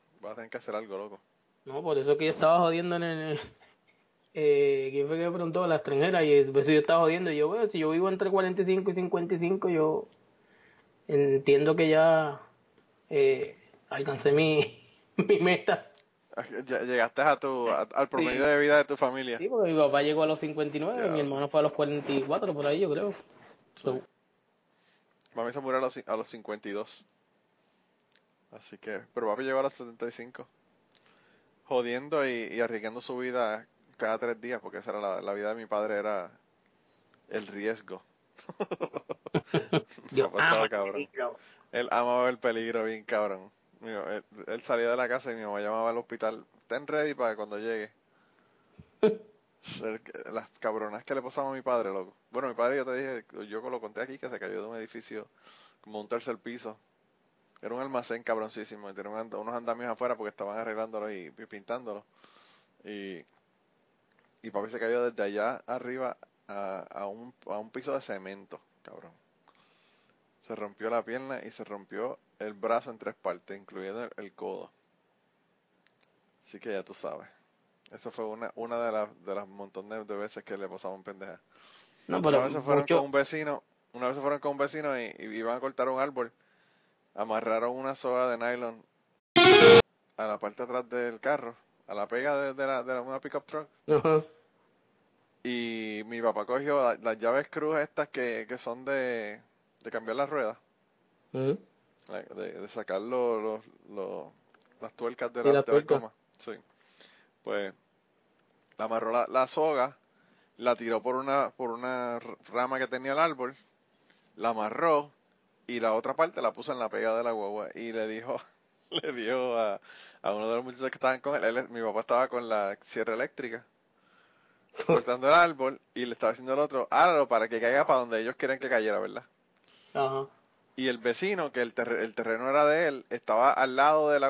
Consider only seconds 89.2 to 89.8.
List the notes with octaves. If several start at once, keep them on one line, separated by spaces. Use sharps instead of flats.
F4
F#4
G#4
A#2 G#3 C#4 A#4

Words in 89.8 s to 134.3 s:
a la parte de atrás del carro, a la pega de, de la, de la- una pickup truck. Ajá. Y mi papá cogió la- las llaves cruz estas que, que son de, de cambiar las ruedas, like, de, de sacar los, los, los- las tuercas de la, la tuercas. goma. Sí. Pues la amarró la, la soga, la tiró por una, por una rama que tenía el árbol, la amarró y la otra parte la puso en la pega de la guagua y le dijo, le dijo a, a uno de los muchachos que estaban con él, él- mi papá estaba con la sierra eléctrica cortando el árbol y le estaba diciendo al otro, hágalo para que caiga para donde ellos quieren que cayera, ¿verdad? Ajá. Y el vecino, que el, el terreno era de él, estaba al lado de la